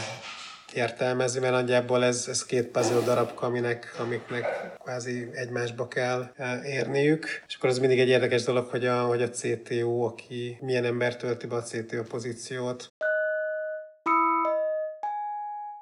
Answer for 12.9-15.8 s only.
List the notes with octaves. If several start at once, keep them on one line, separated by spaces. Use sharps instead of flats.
D#5 F#6
E4 B5 D#6 E6 C#7
D#5
G#5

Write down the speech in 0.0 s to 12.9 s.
értelmezni, mert nagyjából ez, ez két puzzle darabka, aminek, amiknek kvázi egymásba kell e, érniük. És akkor az mindig egy érdekes dolog, hogy a, hogy a CTO, aki milyen ember tölti be a CTO pozíciót.